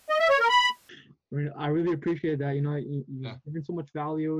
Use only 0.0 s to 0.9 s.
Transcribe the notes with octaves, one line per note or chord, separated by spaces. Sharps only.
D#5
E5
C#5
A#4
B5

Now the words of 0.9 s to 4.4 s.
mean, I really appreciate that. You know you, you've yeah. given so much value.